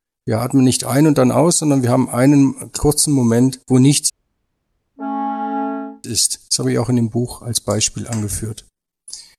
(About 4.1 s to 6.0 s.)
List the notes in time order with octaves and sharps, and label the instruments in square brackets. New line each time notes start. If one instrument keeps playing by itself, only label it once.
[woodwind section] A3 C#4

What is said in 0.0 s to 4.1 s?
Wir atmen nicht ein und dann aus, sondern wir haben einen kurzen Moment, wo nichts